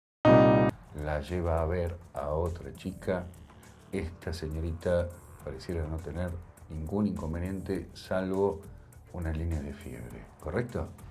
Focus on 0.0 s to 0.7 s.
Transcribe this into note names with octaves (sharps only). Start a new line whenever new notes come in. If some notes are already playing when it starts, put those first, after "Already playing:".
C2 A#2 G3 D#4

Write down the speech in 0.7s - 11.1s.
la lleva a ver a otra chica. Esta señorita pareciera no tener ningún inconveniente salvo una línea de fiebre, ¿correcto?